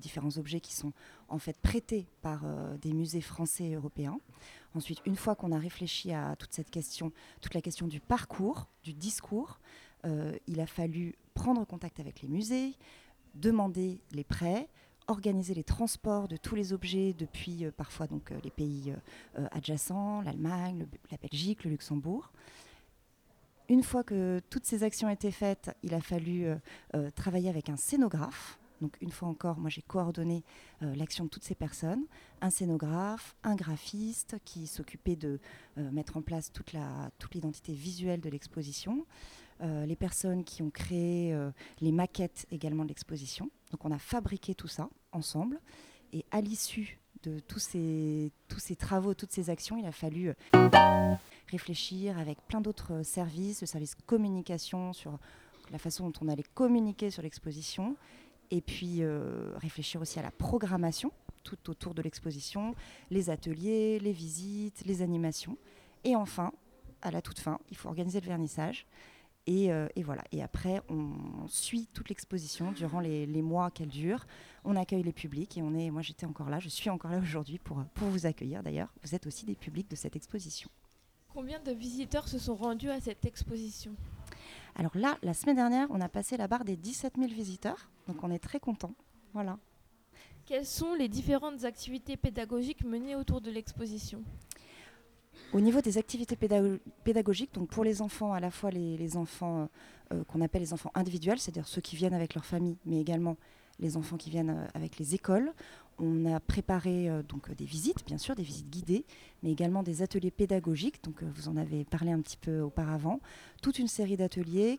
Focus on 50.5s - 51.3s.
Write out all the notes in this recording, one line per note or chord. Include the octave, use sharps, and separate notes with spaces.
B1 D#4 F#4
F#2 D5 D#5 G5 A#5